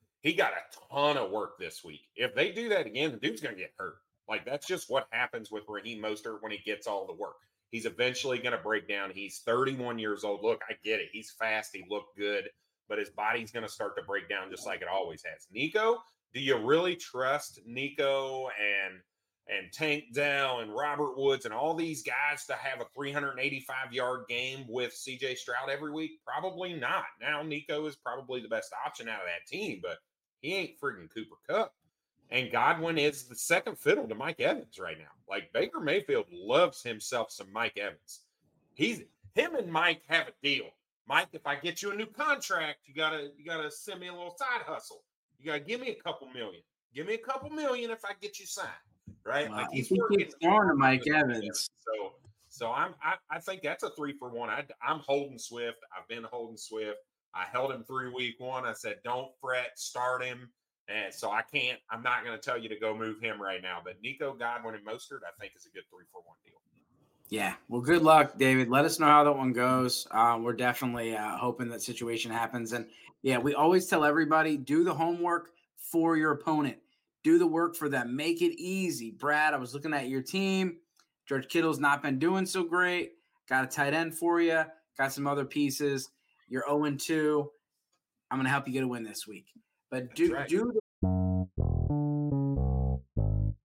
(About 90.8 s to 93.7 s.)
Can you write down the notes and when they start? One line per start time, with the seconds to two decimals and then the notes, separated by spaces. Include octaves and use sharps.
91.03 F#2
91.58 E1
91.90 D3
92.32 C#3
92.56 C2
93.17 G#1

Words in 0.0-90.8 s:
he got a ton of work this week. If they do that again, the dude's going to get hurt. Like that's just what happens with Raheem Mostert when he gets all the work. He's eventually going to break down. He's 31 years old. Look, I get it. He's fast. He looked good, but his body's going to start to break down just like it always has. Nico, do you really trust Nico and and Tank Dell and Robert Woods and all these guys to have a 385 yard game with CJ Stroud every week? Probably not. Now Nico is probably the best option out of that team, but he ain't friggin' Cooper Kupp. And Godwin is the second fiddle to Mike Evans right now. Like Baker Mayfield loves himself some Mike Evans. He's him and Mike have a deal. Mike, if I get you a new contract, you gotta you gotta send me a little side hustle. You gotta give me a couple million. Give me a couple million if I get you signed. Right? Wow. Like he's working to Mike Evans. So so I'm I, I think that's a three for one. I, I'm holding Swift. I've been holding Swift. I held him through week one. I said, don't fret, start him. And so I can't, I'm not going to tell you to go move him right now. But Nico Godwin and Mostert, I think, is a good three for one deal. Yeah. Well, good luck, David. Let us know how that one goes. Uh, we're definitely uh, hoping that situation happens. And yeah, we always tell everybody do the homework for your opponent, do the work for them, make it easy. Brad, I was looking at your team. George Kittle's not been doing so great. Got a tight end for you, got some other pieces. You're 0 2. I'm going to help you get a win this week. But do right. do